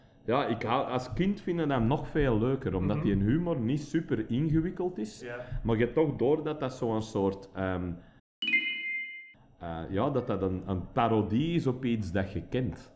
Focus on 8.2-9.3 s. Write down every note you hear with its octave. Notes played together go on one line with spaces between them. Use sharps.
F#7
D#7
C7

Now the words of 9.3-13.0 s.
eh, ja, dat dat een, een parodie is op iets dat je kent.